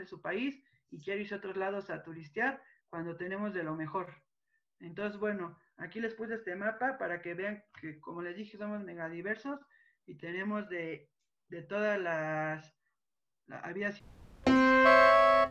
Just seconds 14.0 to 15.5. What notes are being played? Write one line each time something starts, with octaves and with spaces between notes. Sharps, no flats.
C4 C5
C#5 E5 C#6